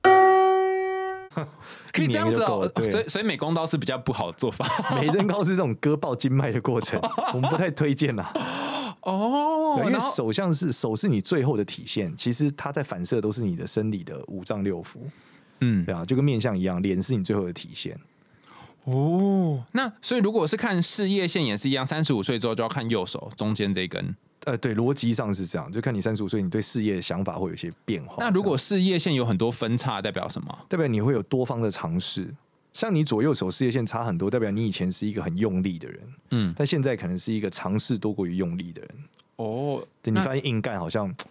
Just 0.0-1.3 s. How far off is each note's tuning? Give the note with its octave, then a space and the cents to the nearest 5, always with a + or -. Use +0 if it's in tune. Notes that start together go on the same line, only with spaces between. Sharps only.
F#4 +40